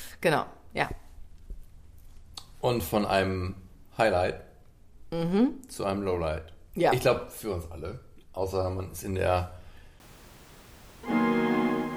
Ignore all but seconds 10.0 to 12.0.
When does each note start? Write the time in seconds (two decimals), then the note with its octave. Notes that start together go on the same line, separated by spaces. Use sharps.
11.06 D#3 F#3 A#3 B3 G#5 C6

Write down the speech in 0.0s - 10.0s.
Genau, ja. Und von einem Highlight mhm. zu einem Lowlight. Ja. Ich glaube, für uns alle. Außer man ist in der